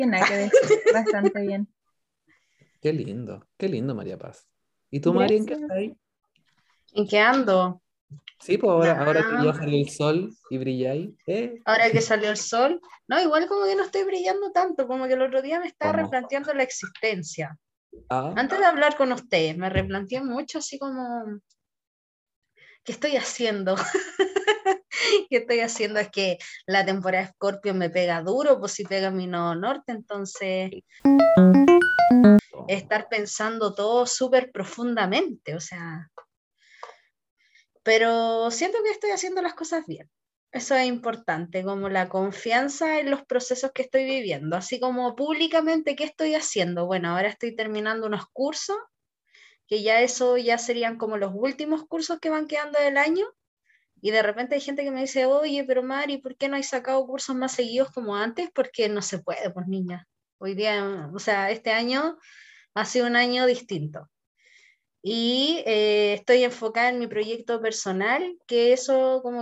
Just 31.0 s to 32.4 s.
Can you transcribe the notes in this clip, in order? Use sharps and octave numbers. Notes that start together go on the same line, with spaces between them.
C#4
E5
F#3
C#4
F4
F#6
F5
B3
G#3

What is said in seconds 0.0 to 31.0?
nada que decir, bastante bien. Qué lindo, qué lindo, María Paz. ¿Y tú, María, en qué estás ahí? ¿En qué ando? Sí, pues ahora, ahora que Nada. ya salió el sol y brilláis, eh, Ahora que salió el sol. No, igual como que no estoy brillando tanto, como que el otro día me estaba ¿Cómo? replanteando la existencia. ah, Antes de hablar con ustedes, me replanteé mucho así como, ¿qué estoy haciendo? ¿Qué estoy haciendo? Es que la temporada de Scorpio me pega duro, pues si pega mi nodo norte, entonces